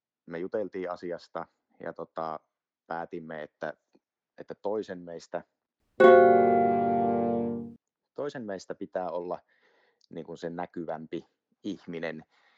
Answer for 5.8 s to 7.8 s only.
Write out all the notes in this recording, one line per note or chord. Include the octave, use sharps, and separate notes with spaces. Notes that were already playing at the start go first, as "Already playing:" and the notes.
G2 A#2 D3 F#4 G4 C5 F5